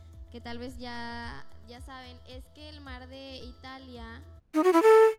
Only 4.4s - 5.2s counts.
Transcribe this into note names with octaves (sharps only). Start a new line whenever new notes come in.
D#4
F#4
E4
A4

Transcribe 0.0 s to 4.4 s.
que tal vez ya, ya saben, es que el mar de Italia,